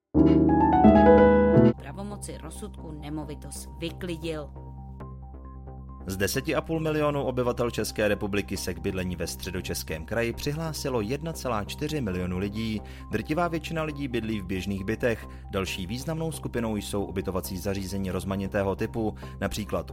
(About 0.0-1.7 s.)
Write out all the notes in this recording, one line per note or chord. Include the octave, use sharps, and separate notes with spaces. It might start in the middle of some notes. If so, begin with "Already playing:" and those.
D#2 D#3 F#3 C#4 E4
G#5
A5
F#5
D#2 D#3 G#3 E5
G#5
B4
B4
B2 A3 E4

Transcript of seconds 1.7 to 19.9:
pravomoci rozsudku nemovitost vyklidil. Z 10,5 milionů obyvatel České republiky se k bydlení ve středočeském kraji přihlásilo 1,4 milionu lidí. Drtivá většina lidí bydlí v běžných bytech. Další významnou skupinou jsou ubytovací zařízení rozmanitého typu, například